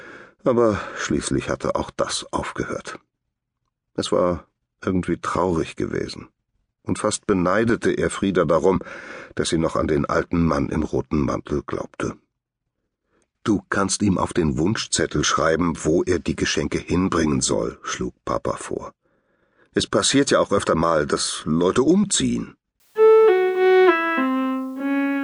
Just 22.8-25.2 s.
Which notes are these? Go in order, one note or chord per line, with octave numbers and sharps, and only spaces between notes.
A4
F#4
F#4
E4
C4
C#4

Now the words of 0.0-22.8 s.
aber schließlich hatte auch das aufgehört. Es war irgendwie traurig gewesen und fast beneidete er Frieda darum, dass sie noch an den alten Mann im roten Mantel glaubte. Du kannst ihm auf den Wunschzettel schreiben, wo er die Geschenke hinbringen soll, schlug Papa vor. Es passiert ja auch öfter mal, dass Leute umziehen.